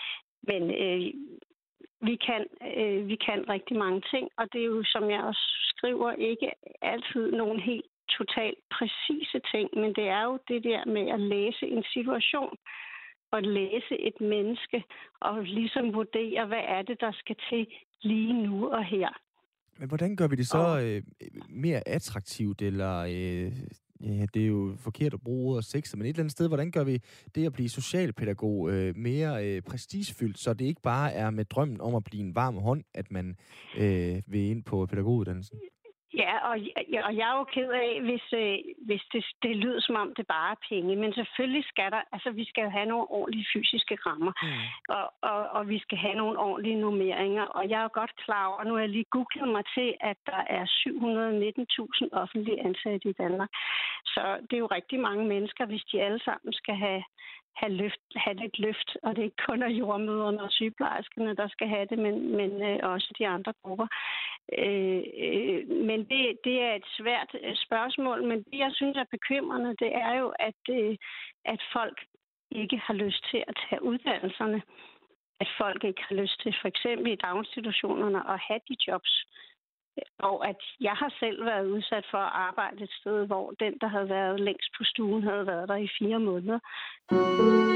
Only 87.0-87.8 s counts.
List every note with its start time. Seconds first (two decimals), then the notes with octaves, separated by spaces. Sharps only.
87.11 F#3 F#4
87.39 A3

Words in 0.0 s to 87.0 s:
men øh, vi kan, øh, vi kan rigtig mange ting, og det er jo, som jeg også skriver, ikke altid nogle helt totalt præcise ting, men det er jo det der med at læse en situation, og læse et menneske, og ligesom vurdere, hvad er det, der skal til lige nu og her. Men hvordan gør vi det så øh, mere attraktivt, eller øh, ja, det er jo forkert at bruge ordet sex, men et eller andet sted, hvordan gør vi det at blive socialpædagog øh, mere øh, prestigefyldt, så det ikke bare er med drømmen om at blive en varm hånd, at man øh, vil ind på pædagoguddannelsen? Ja, og, og jeg er jo ked af, hvis, øh, hvis det, det lyder som om, det bare er penge. Men selvfølgelig skal der, altså vi skal jo have nogle ordentlige fysiske rammer, mm. og, og, og vi skal have nogle ordentlige nummeringer. Og jeg er jo godt klar over, nu har jeg lige googlet mig til, at der er 719.000 offentlige ansatte i Danmark. Så det er jo rigtig mange mennesker, hvis de alle sammen skal have have, løft, have et løft, og det er ikke kun af jordmøderne og sygeplejerskerne, der skal have det, men, men øh, også de andre grupper. Øh, øh, men det, det er et svært øh, spørgsmål, men det, jeg synes er bekymrende, det er jo, at, øh, at folk ikke har lyst til at tage uddannelserne. At folk ikke har lyst til, for eksempel i daginstitutionerne, at have de jobs. Og at jeg har selv været udsat for at arbejde et sted, hvor den, der havde været længst på stuen, havde været der i fire måneder